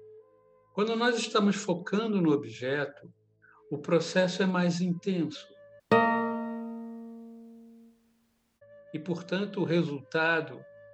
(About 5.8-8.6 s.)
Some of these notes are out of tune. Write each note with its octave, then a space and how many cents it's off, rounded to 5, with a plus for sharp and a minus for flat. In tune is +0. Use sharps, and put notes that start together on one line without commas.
A#3 -25 D#5 +0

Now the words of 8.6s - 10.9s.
e, portanto, o resultado